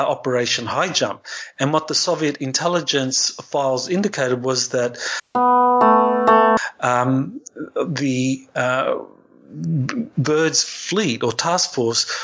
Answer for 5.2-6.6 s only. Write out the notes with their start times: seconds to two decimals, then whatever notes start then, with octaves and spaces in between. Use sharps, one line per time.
5.35 B3
5.81 A3
6.27 A3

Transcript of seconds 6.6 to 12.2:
um, the uh, Byrd's fleet or task force